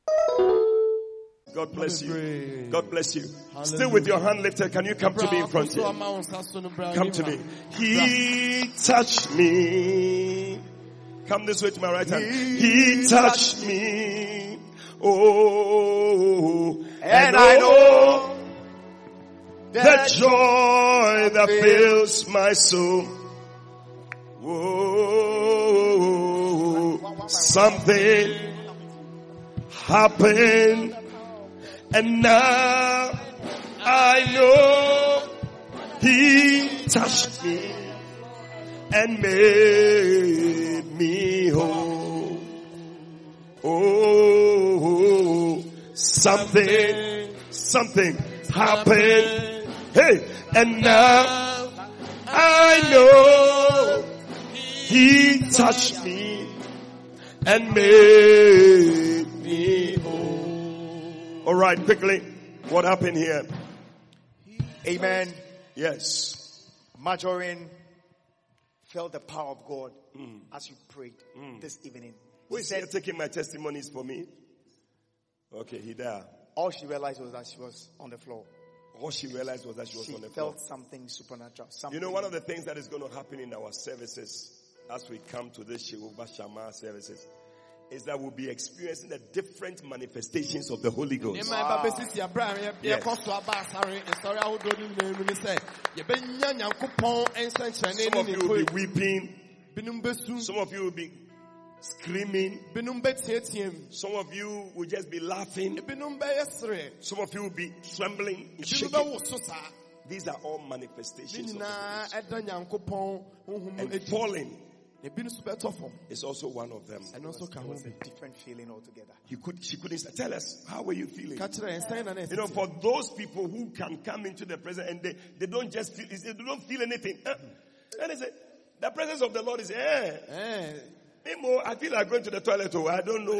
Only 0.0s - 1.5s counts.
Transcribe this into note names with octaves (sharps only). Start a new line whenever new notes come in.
D#5
E5
B4
F#4
A4